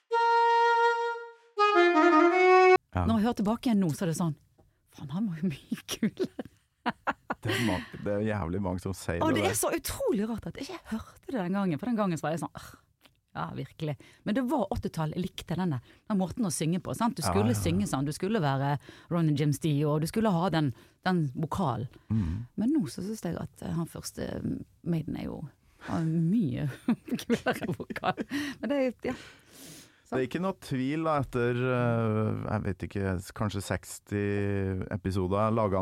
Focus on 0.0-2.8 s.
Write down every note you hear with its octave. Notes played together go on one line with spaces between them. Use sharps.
A#4
G#4
F4
D#4
F4
D#4
F4
F#4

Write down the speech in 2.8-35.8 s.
Ja. når jeg hører tilbake igjen nå, så er det sånn faen, han var jo mye kulere. Det, er mange, det er jævlig mange som sier Og det, det er så utrolig rart at jeg ikke hørte det den gangen, for den gangen så var jeg sånn ja, virkelig. Men det var 80-tall, jeg likte denne, den måten å synge på. Sant? Du skulle ja, ja. synge sånn, du skulle være Ronny James D, og du skulle ha den, den vokalen. Mm. Men nå så syns jeg at eh, han første Maiden er jo har mye kulere vokal. Men det ja. Det er ikke noe tvil da, etter eh, jeg vet ikke, kanskje 60 episoder laga